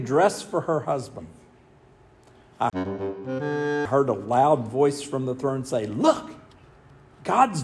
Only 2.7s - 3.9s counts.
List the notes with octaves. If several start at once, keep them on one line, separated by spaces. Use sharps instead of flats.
F#2
G2
G2
C3
D3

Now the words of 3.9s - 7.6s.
heard a loud voice from the throne say, Look! God's